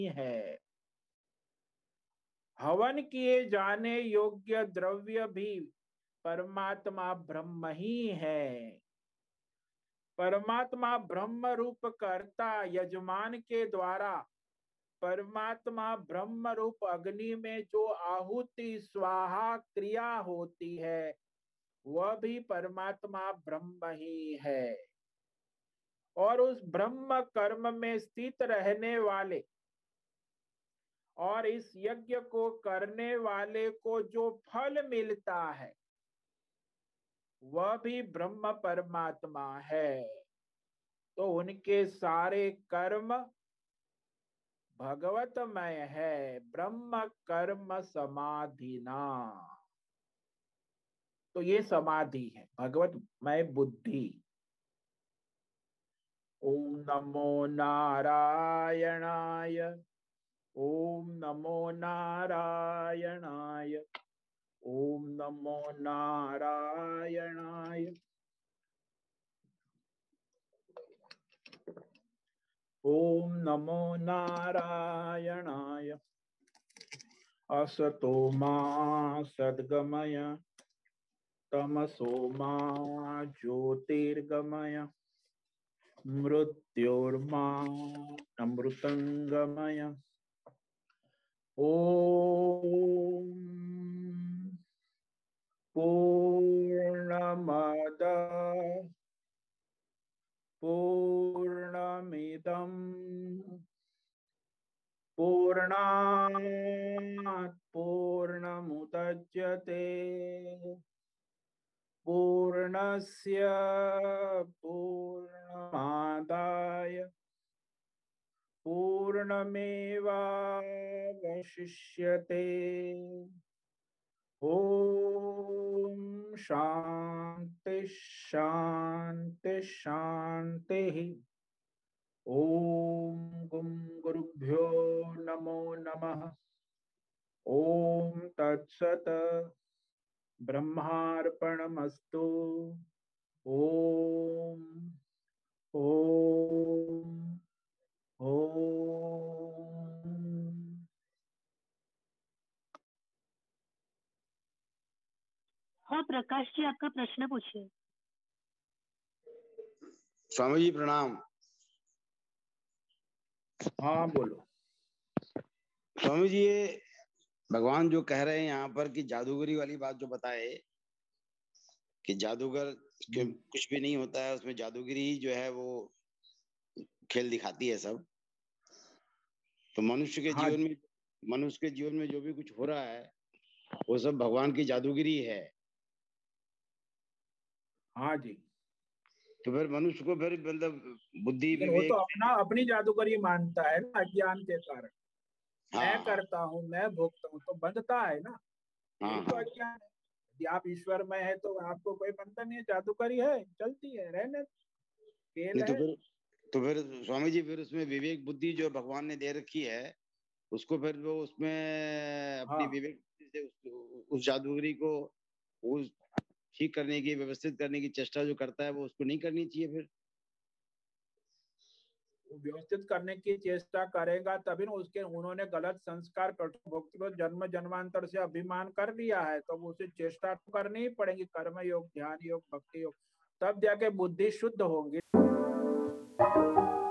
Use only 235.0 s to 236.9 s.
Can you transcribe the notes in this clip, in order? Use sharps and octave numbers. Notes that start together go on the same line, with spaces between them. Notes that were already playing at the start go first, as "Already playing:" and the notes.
A3 B3 C4 D4
D5 D#5 G#5 B5 C6 D#6
D#4 A#4
G4 F#5 G#5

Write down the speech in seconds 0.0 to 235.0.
है। हवन किए जाने योग्य द्रव्य भी परमात्मा ब्रह्म ही है। परमात्मा ब्रह्म रूप करता यजमान के द्वारा परमात्मा ब्रह्म रूप अग्नि में जो आहुति, स्वाहा, क्रिया होती है, वह भी परमात्मा ब्रह्म ही है। और उस ब्रह्म कर्म में स्थित रहने वाले और इस यज्ञ को करने वाले को जो फल मिलता है, वह भी ब्रह्म परमात्मा है। तो उनके सारे कर्म भगवतमय है, ब्रह्म कर्म समाधिना। तो ये समाधि है, भगवतमय बुद्धि। ओम नमो नारायणाय। ओम नमो नारायणाय ओम नमो नारायणाय ओम नमो नारायणाय असतो मा सद्गमय तमसो मा ज्योतिर्गमय मृत्योर्मा अमृतंगमय ॐ पूर्णमद पूर्णमिदम् पूर्णात् पूर्णमुदच्यते पूर्णस्य पूर्णमादाय पूर्णमेवावशिष्यते। ॐ शान्ति शान्ति शान्तिः। ॐ गुरुभ्यो नमो नमः। ॐ तत्सत् ब्रह्मार्पणमस्तु। ॐ ॐ हाँ प्रकाश जी आपका प्रश्न पूछिए। स्वामी जी प्रणाम। हाँ बोलो। स्वामी जी ये भगवान जो कह रहे हैं यहाँ पर कि जादूगरी वाली बात जो बताए कि जादूगर के कुछ भी नहीं होता है उसमें जादूगरी जो है वो खेल दिखाती है सब। तो मनुष्य के हाँ। जीवन में मनुष्य के जीवन में जो भी कुछ हो रहा है वो सब भगवान की जादूगिरी है। हाँ जी। तो फिर मनुष्य को फिर मतलब बुद्धि वो तो अपना अपनी जादूगरी मानता है ना अज्ञान के कारण। हाँ। मैं करता हूँ मैं भोगता हूँ तो बंधता है ना। हाँ। तो अज्ञान है। यदि आप ईश्वर में है तो आपको कोई बंधन नहीं है जादूगरी है चलती है रहने तो फिर तो फिर स्वामी जी फिर उसमें विवेक बुद्धि जो भगवान ने दे रखी है उसको फिर वो उसमें अपनी हाँ। विवेक बुद्धि से उस, उस जादूगरी को उस ठीक करने की व्यवस्थित करने की चेष्टा जो करता है वो उसको नहीं करनी चाहिए फिर व्यवस्थित करने की चेष्टा करेगा तभी ना उसके उन्होंने गलत संस्कार भक्त को जन्म जन्मांतर से अभिमान कर लिया है तो उसे चेष्टा तो करनी ही पड़ेगी कर्म योग ध्यान योग भक्ति योग तब जाके बुद्धि शुद्ध होगी